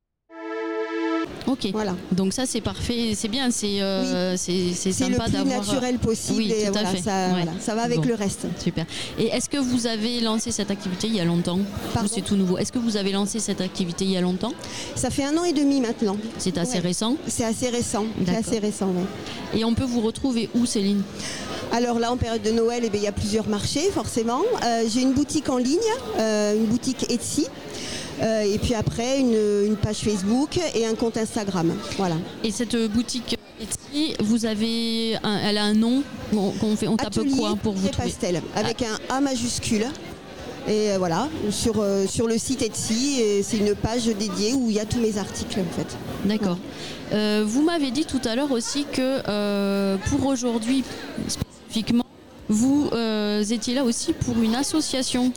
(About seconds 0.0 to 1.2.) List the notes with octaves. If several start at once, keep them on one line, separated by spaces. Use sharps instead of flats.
E4 A4
E4 A4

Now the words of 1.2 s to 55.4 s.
Ok. Voilà. Donc ça c'est parfait, c'est bien, c'est euh, c'est c'est C'est le sympa plus d'avoir. naturel possible Oui, et tout à fait. ça- voilà, ça va avec le reste. Super. Et est-ce que vous avez lancé cette activité il y a longtemps c'est tout nouveau Est-ce que vous avez lancé cette activité il y a longtemps Ça fait un an et demi maintenant. C'est assez Ouais. récent C'est assez récent. C'est assez récent. Et on peut vous retrouver où, Céline Alors là, en période de Noël, eh bien, il y a plusieurs marchés, forcément. Euh, J'ai une boutique en ligne, euh, une boutique Etsy. Euh, et puis après, une, une page Facebook et un compte Instagram. Voilà. Et cette boutique Etsy, vous avez un- elle a un nom qu'on qu'on fait, on tape quoi pour vous trouver pastel, avec un A majuscule. Et euh, voilà, sur, euh, sur le site Etsy, et c'est une page dédiée où il y a tous mes articles en fait. D'accord. Euh, vous m'avez dit tout à l'heure aussi que euh, pour aujourd'hui spécifiquement, vous euh, étiez là aussi pour une association.